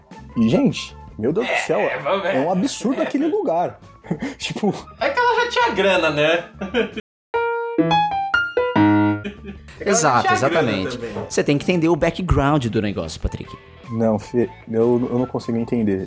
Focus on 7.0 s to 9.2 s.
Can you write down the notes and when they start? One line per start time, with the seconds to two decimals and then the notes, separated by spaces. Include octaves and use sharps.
7.34 A#4
7.78 E3
7.91 G#5
8.11 G5
8.34 F6
8.57 B4
8.76 G#2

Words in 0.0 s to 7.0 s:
e gente, meu Deus do céu, É, vamos ver. é um absurdo aquele lugar. tipo, É que ela já tinha grana, né?